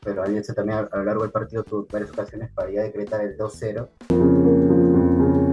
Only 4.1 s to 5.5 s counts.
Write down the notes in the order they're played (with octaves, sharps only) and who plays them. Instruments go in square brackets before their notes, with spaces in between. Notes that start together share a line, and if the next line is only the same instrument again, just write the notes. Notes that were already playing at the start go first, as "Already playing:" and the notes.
Already playing: [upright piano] F2 F3 A#3
C#3
A#3
F3
F2
C#3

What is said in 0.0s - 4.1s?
Pero Alianza también a, lo largo del partido tuvo varias ocasiones para ya decretar el 2-0